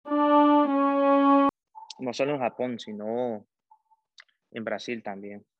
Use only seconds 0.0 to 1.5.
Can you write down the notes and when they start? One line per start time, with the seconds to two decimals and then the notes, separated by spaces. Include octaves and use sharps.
0.08 D4
0.72 C#4